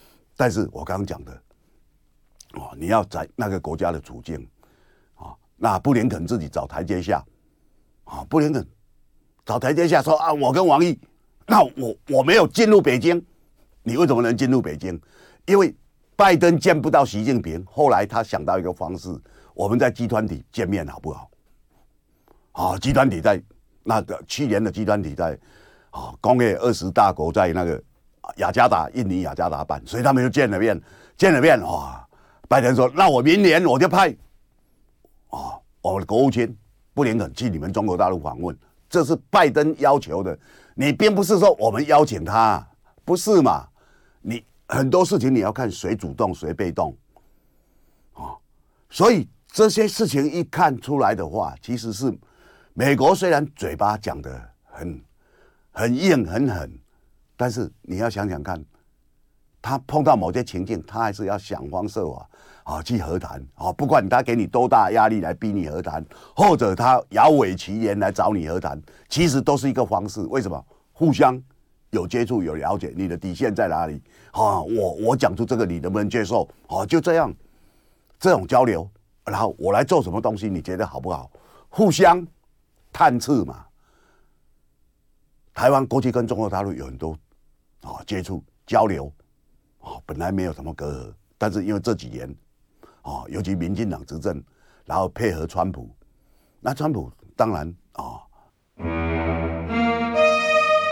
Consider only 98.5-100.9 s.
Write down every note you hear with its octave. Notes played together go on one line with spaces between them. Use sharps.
E2
A#3
D#5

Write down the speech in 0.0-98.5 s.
但是我刚刚讲的，哦，你要在那个国家的处境，啊，那布林肯自己找台阶下，啊，布林肯找台阶下说啊，我跟王毅，那我我没有进入北京，你为什么能进入北京？因为拜登见不到习近平，后来他想到一个方式，我们在集团体见面好不好？啊，集团体在。那个去年的集团体在啊，工业二十大国在那个雅加达，印尼雅加达办，所以他们就见了面，见了面哇！拜登说：“那我明年我就派啊，我的国务卿布林肯去你们中国大陆访问，这是拜登要求的。你并不是说我们邀请他，不是嘛？你很多事情你要看谁主动谁被动啊。所以这些事情一看出来的话，其实是。”美国虽然嘴巴讲的很很硬很狠，但是你要想想看，他碰到某些情境，他还是要想方设法啊去和谈啊，不管他给你多大压力来逼你和谈，或者他摇尾乞怜来找你和谈，其实都是一个方式。为什么？互相有接触有了解，你的底线在哪里啊？我我讲出这个，你能不能接受？啊，就这样这种交流，然后我来做什么东西，你觉得好不好？互相。探刺嘛，台湾过去跟中国大陆有很多啊接触交流啊，本来没有什么隔阂，但是因为这几年啊，尤其民进党执政，然后配合川普，那川普当然啊，